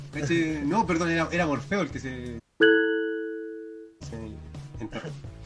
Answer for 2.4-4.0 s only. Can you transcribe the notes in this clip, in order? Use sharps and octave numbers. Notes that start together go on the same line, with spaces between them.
E4 A4 F#6 G#6 F#7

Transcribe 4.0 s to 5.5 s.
se entró.